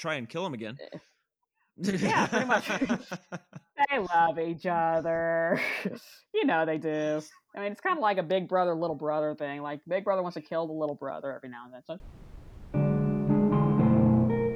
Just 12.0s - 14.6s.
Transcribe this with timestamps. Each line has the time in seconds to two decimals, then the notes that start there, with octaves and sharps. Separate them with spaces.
12.74 D3 F#3 G#3 D4
13.29 G#3 D4 G#4
13.50 F2 D3 E3 G#3 C6
13.77 F#2 B2 A3 B3 E4 C5
14.30 A#4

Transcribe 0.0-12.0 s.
try and kill him again. Yeah, pretty much. they love each other. you know they do. I mean, it's kind of like a big brother little brother thing. Like big brother wants to kill the little brother every now and then. So